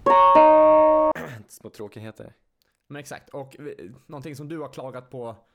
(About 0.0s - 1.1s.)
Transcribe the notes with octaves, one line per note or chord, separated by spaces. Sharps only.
C#5 A#5
D#4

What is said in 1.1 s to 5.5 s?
små tråkigheter. Men exakt, och vi- någonting som du har klagat på,